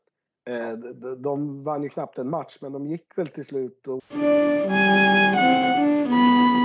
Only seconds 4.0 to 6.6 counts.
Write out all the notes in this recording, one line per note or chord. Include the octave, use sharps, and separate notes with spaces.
D4 D5
G3 G#5
C4 F#5
D4
B3 B5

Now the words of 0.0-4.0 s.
Eh, de, de vann ju knappt en match, men de gick väl till slut och